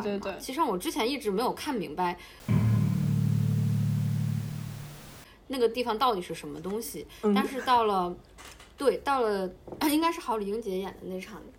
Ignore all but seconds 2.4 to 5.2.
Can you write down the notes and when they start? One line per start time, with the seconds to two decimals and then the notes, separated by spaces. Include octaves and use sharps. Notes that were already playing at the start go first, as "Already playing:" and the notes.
2.48 A2 D3 F#3 G#3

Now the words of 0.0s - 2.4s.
对对其实上我之前一直没有看明白